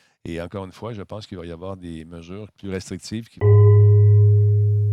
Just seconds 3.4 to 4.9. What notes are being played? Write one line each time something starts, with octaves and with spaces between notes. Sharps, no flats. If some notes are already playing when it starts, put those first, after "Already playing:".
G#2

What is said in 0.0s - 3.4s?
Et encore une fois, je pense qu'il va y avoir des mesures plus restrictives qui